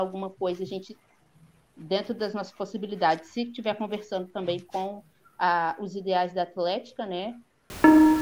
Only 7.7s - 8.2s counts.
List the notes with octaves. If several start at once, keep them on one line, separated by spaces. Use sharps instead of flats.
D#4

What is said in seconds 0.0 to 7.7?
alguma coisa, a gente, dentro das nossas possibilidades, se estiver conversando também com a, os ideais da Atlética, né?